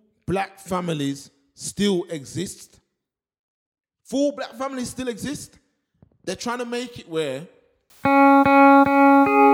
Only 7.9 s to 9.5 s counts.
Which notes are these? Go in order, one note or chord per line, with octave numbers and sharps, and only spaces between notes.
C#4
C#4
C#4
G#4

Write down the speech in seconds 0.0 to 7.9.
black families still exist. Full black families still exist. They're trying to make it where